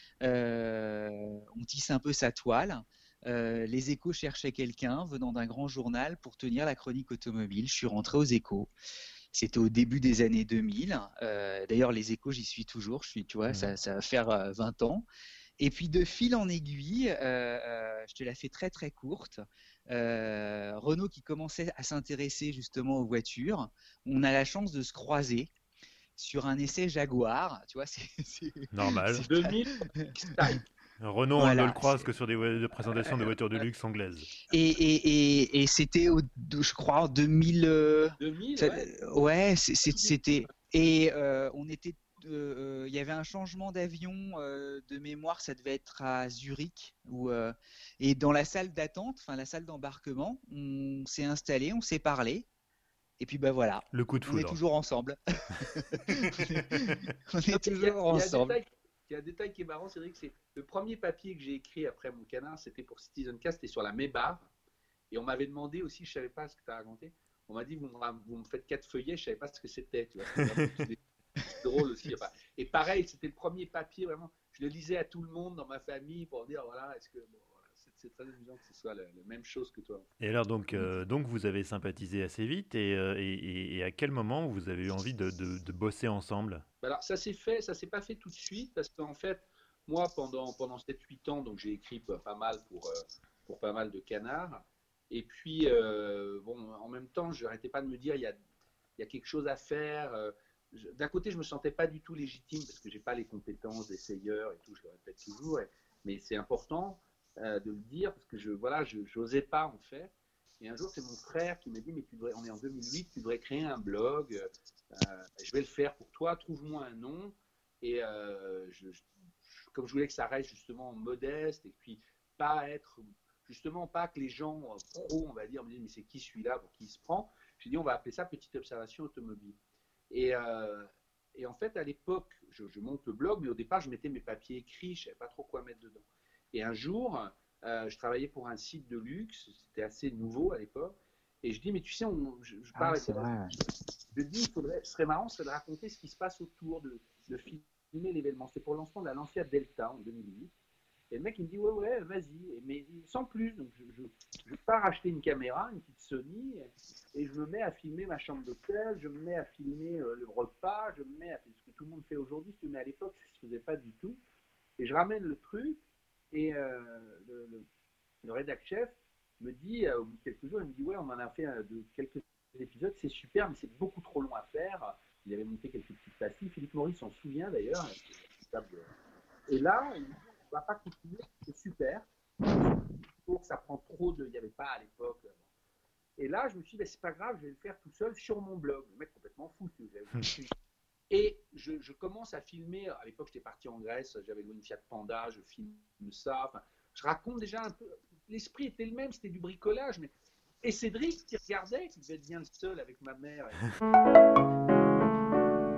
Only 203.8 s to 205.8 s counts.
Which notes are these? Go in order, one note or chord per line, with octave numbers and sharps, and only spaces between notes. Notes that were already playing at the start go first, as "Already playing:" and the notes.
Already playing: A3
F#5
C#4 E4 B4
E5
C#3 C#6
E3 G#3 C#4 F#4
A3
D4 F#4